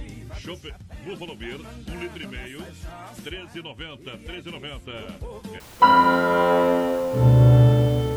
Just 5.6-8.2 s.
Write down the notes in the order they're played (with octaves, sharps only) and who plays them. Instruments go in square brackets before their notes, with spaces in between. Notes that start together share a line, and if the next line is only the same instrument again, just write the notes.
[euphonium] F2 [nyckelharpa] C4 [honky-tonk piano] B5 F6
[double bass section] C#2 B2 [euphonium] D4 [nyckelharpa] A4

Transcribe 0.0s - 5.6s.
Chopp Buffalo Beer, um litro e meio, 13,90, 13,90.